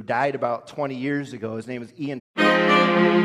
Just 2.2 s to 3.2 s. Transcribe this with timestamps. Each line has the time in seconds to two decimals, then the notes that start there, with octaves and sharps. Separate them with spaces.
2.38 F3 G#3 C4 D#4 D#5
2.68 D4 D5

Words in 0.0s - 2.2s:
died about 20 years ago. His name is Ian